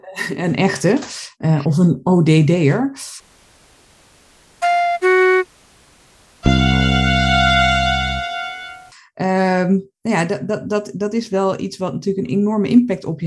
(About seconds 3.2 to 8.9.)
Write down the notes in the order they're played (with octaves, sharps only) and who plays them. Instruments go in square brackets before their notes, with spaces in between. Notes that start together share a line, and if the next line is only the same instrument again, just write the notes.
[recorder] F5
F#4
[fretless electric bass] C2 [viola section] F5 F#5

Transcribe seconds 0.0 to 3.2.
een echte, of een ODD'er.